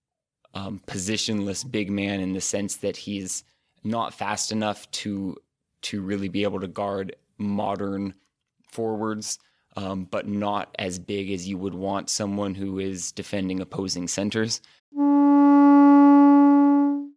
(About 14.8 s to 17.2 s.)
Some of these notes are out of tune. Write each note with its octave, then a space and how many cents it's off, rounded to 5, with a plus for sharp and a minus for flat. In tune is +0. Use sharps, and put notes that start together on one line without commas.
C#4 +45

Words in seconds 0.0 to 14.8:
um, positionless big man in the sense that he's not fast enough to to really be able to guard modern forwards. um, but not as big as you would want someone who is defending opposing centers.